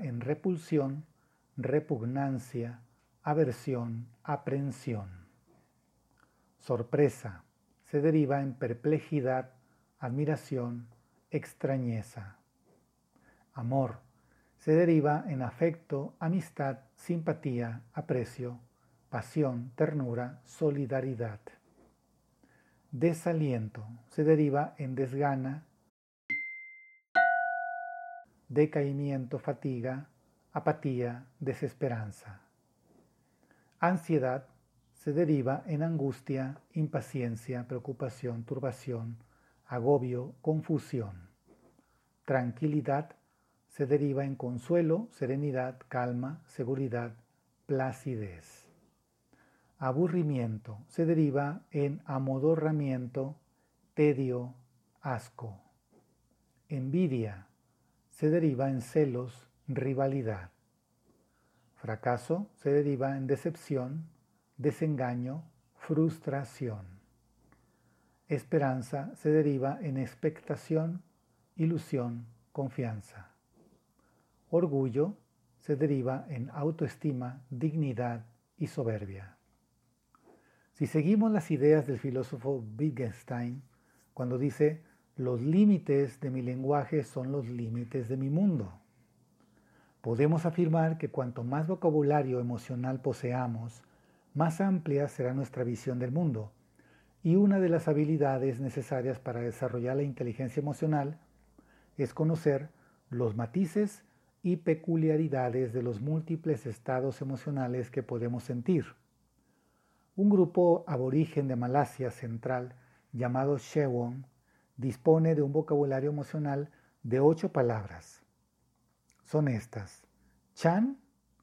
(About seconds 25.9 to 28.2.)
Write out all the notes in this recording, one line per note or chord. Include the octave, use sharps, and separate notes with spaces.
C7
F5 F#5 F#6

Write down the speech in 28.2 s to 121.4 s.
decaimiento, fatiga, apatía, desesperanza. Ansiedad se deriva en angustia, impaciencia, preocupación, turbación, agobio, confusión. Tranquilidad se deriva en consuelo, serenidad, calma, seguridad, placidez. Aburrimiento se deriva en amodorramiento, tedio, asco. Envidia se deriva en celos, rivalidad. Fracaso se deriva en decepción, desengaño, frustración. Esperanza se deriva en expectación, ilusión, confianza. Orgullo se deriva en autoestima, dignidad y soberbia. Si seguimos las ideas del filósofo Wittgenstein, cuando dice, los límites de mi lenguaje son los límites de mi mundo, podemos afirmar que cuanto más vocabulario emocional poseamos, más amplia será nuestra visión del mundo. Y una de las habilidades necesarias para desarrollar la inteligencia emocional es conocer los matices y peculiaridades de los múltiples estados emocionales que podemos sentir. Un grupo aborigen de Malasia Central llamado Shewon dispone de un vocabulario emocional de ocho palabras. Son estas. Chan